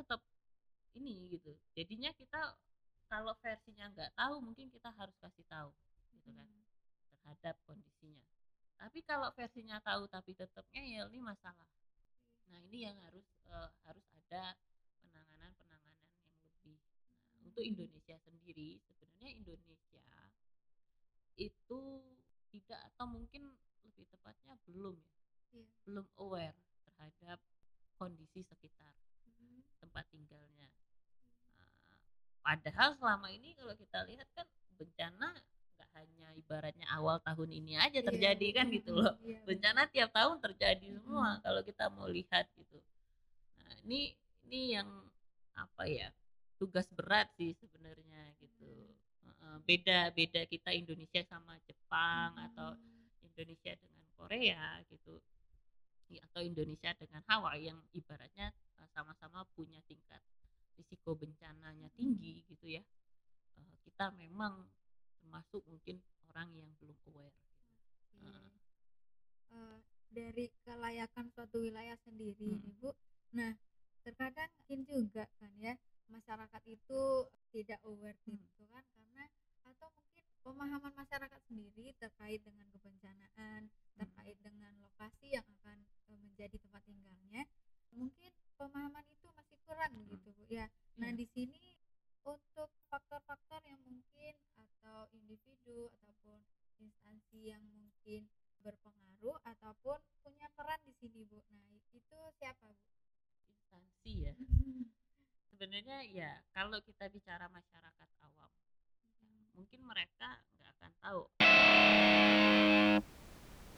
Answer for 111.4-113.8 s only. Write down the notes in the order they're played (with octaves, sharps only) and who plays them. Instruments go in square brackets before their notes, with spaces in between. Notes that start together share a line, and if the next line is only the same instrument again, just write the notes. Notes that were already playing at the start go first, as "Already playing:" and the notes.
[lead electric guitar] G#2 E5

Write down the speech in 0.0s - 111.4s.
tetap ini gitu. Jadinya kita kalau versinya nggak tahu mungkin kita harus kasih tahu gitu kan Mm. terhadap kondisinya. Tapi kalau versinya tahu tapi tetap ngeyel ini masalah. Nah ini yang harus eh, harus ada penanganan penanganan yang lebih nah, untuk Indonesia sendiri sebenarnya Indonesia itu tidak atau mungkin lebih tepatnya belum ya Iya. belum aware terhadap kondisi sekitar Mm. tempat tinggalnya Nah, padahal selama ini kalau kita lihat kan bencana nggak hanya ibaratnya awal tahun ini aja Iya, terjadi Bu. kan gitu loh Iya, Bu. bencana tiap tahun terjadi semua kalau kita mau lihat gitu nah ini ini yang apa ya tugas berat sih sebenarnya gitu beda beda kita Indonesia sama Jepang atau Mm. Indonesia dengan Korea gitu atau Indonesia dengan Hawaii yang ibaratnya eh, sama-sama punya tingkat risiko bencananya tinggi gitu ya uh, kita memang termasuk mungkin orang yang belum aware okay. uh. Uh, dari kelayakan suatu wilayah sendiri hmm. ibu nah terkadang mungkin juga kan ya masyarakat itu tidak aware hmm. gitu kan karena atau mungkin pemahaman masyarakat sendiri terkait dengan kebencanaan hmm. terkait dengan lokasi yang akan e, menjadi tempat tinggalnya mungkin pemahaman itu masih kurang hmm. gitu bu ya nah yeah. di sini untuk faktor-faktor yang mungkin atau individu ataupun instansi yang mungkin berpengaruh ataupun punya peran di sini bu nah itu siapa bu instansi ya sebenarnya ya kalau kita bicara masyarakat awam hmm. mungkin mereka nggak akan tahu